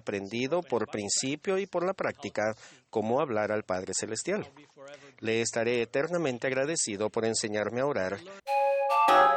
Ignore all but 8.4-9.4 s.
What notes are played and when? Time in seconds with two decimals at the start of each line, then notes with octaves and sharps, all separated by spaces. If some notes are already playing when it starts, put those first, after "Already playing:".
8.47 C#5 G#5
8.90 F5 A5 D6
9.08 F#3 G4 G#4 C#5 E6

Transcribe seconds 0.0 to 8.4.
aprendido por principio y por la práctica cómo hablar al Padre Celestial. Le estaré eternamente agradecido por enseñarme a orar,